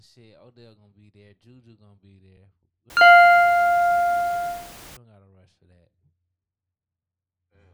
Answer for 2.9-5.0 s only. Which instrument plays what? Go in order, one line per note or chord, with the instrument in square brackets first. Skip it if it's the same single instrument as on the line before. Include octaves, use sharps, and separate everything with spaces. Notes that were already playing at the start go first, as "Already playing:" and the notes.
[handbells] F5 F6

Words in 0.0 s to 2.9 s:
shit. Odell gonna be there. Juju gonna be there. We